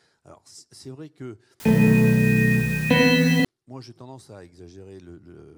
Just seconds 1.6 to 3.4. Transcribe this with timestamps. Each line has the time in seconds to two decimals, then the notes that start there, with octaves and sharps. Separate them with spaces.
1.65 B1 D#3 A3
2.91 E3 B3 C4 B4